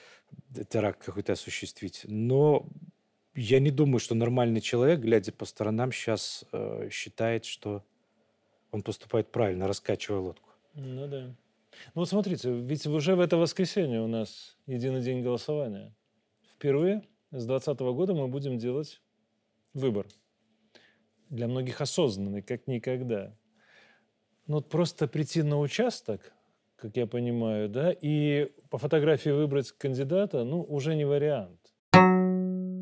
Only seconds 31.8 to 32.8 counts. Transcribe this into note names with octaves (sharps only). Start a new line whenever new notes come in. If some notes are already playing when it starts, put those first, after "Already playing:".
F#3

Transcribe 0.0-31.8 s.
теракт какой-то осуществить. Но я не думаю, что нормальный человек, глядя по сторонам, сейчас э, считает, что он поступает правильно, раскачивая лодку. Ну да. Ну вот смотрите, ведь уже в это воскресенье у нас единый день голосования. Впервые с 2020 года мы будем делать выбор. Для многих осознанный, как никогда. Ну вот просто прийти на участок, как я понимаю, да, и по фотографии выбрать кандидата, ну, уже не вариант.